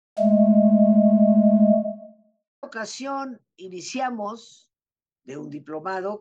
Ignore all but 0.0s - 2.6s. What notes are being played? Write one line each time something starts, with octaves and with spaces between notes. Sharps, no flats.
G#3 A3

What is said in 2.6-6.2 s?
ocasión iniciamos de un diplomado